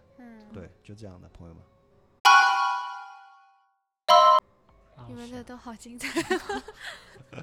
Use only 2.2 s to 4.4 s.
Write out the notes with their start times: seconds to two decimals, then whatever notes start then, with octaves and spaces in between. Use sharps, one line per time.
2.25 G5 G#5 B5 C#6 F6 F#6
4.09 D#5 F5 B5 C6 E6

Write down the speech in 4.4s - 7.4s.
啊你们的都好精彩。